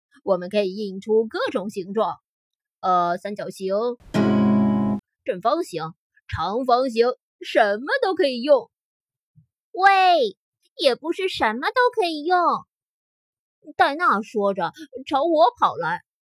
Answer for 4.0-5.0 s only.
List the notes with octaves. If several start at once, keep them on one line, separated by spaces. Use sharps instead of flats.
G#2 C3 G#3 C#4 E4 F#4